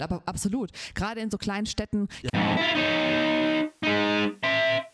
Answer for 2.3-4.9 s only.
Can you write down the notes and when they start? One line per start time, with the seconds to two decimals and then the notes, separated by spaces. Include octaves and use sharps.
2.34 F2 G#2
2.57 E4 F4
2.75 D#4 C#5
3.83 G#3 D#4
4.44 E5 C6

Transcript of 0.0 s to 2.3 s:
Aber absolut. Gerade in so kleinen Städten ja.